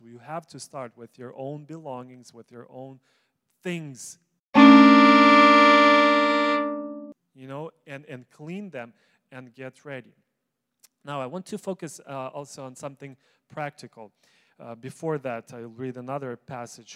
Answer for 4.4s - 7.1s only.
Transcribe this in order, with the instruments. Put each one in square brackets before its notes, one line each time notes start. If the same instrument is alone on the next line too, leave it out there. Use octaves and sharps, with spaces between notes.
[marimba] A3 C#4 [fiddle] D4 A#4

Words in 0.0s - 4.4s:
You have to start with your own belongings, with your own things,